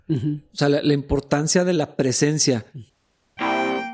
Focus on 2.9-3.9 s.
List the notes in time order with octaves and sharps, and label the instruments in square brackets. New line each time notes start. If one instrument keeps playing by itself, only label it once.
[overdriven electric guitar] C2 [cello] A#3 G5